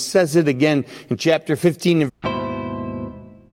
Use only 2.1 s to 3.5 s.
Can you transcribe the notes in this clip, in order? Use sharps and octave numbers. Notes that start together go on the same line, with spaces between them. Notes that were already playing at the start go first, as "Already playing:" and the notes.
D#2 G#2 B2 E4 C5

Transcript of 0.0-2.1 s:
says it again in chapter 15 and